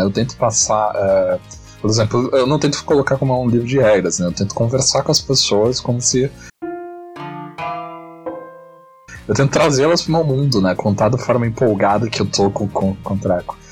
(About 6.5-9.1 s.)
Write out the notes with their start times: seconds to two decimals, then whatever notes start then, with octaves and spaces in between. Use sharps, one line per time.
6.62 F4
7.16 D3 F3
7.58 E3 F5 D6 D#7
8.26 C5